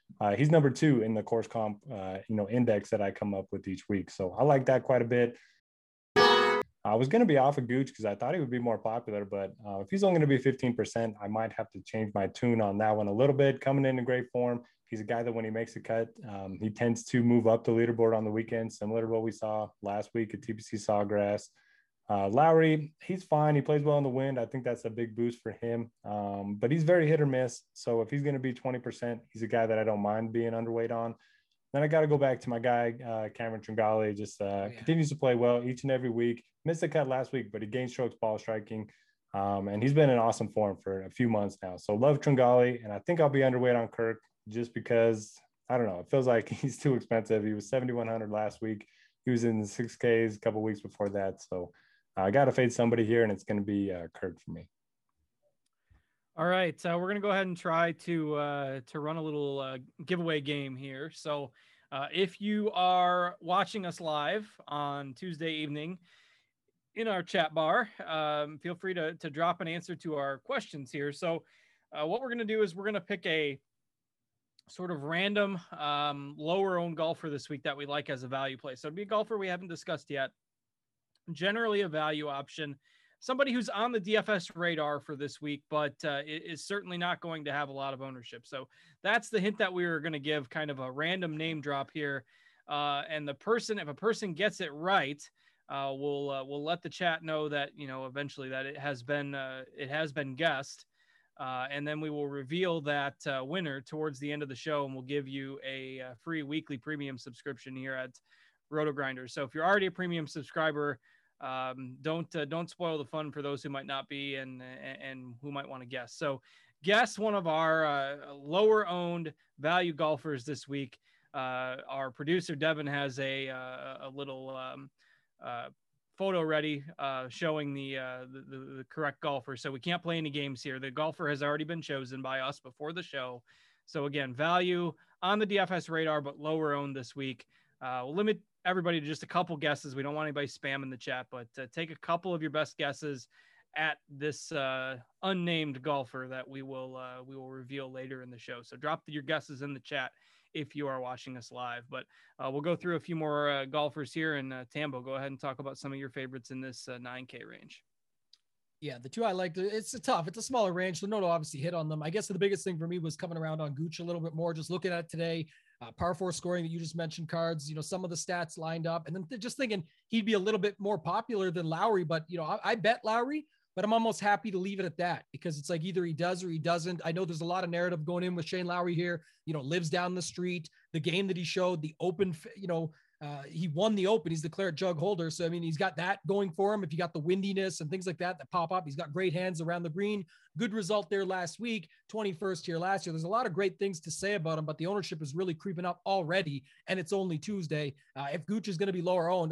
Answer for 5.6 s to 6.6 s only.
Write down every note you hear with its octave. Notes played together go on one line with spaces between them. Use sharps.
C3 A#3 F#4 G#4 B4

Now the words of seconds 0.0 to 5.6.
Uh, he's number two in the course comp, uh, you know, index that I come up with each week. So I like that quite a bit.